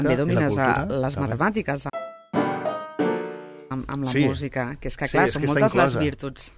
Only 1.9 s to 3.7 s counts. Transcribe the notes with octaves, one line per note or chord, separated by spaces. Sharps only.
E5
E2 G2 B2 D3 D#3
D#4 D#5
D3 F3 F#3 A3 A#3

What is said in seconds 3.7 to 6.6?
amb, amb la sí. música que és que clar, sí, és són que moltes les virtuts